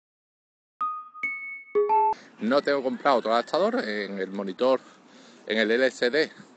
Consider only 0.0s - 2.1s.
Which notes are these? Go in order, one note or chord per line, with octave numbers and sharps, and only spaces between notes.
D#6
C#7
G#4
A5